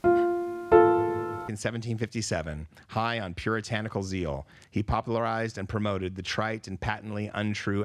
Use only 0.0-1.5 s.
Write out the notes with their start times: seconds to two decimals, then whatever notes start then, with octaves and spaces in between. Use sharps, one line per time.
0.04 F4
0.72 F4 A4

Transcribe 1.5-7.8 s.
in 1757, high on puritanical zeal, he popularized and promoted the trite and patently untrue